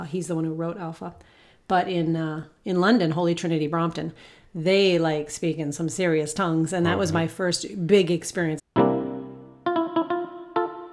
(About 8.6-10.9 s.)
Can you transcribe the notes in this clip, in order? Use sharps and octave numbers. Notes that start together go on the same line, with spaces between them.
C2 C3 G3 A#3 D4 E4
F4
E4
E4
F4
F4 A4